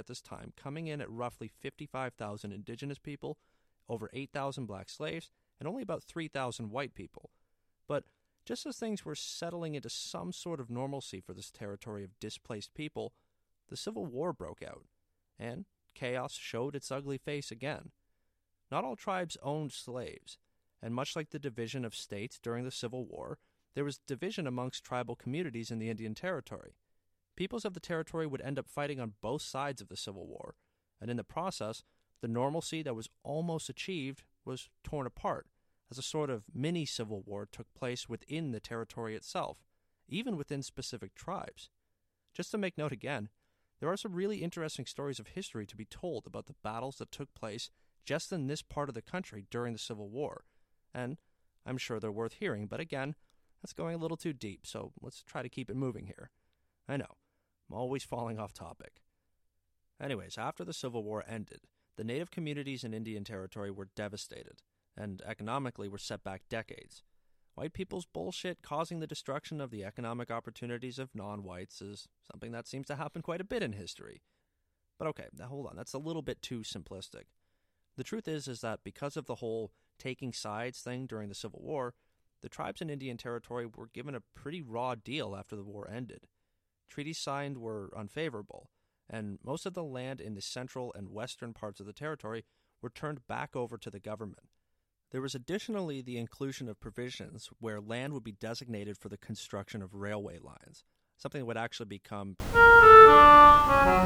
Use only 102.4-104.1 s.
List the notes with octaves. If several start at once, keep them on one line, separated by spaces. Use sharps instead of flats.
A#4
A4
D4
C#4
F#3